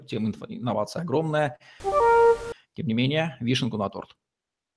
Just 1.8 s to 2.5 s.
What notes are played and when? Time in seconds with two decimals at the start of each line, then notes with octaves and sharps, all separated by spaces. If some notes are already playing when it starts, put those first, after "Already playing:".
1.84 G4
1.92 D5
2.00 A#4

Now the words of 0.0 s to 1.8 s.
Тема инновации огромная.